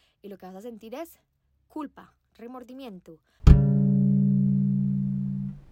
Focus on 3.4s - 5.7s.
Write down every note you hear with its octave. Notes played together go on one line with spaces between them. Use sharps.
C#3 G3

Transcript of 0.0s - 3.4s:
y lo que vas a sentir es culpa, remordimiento,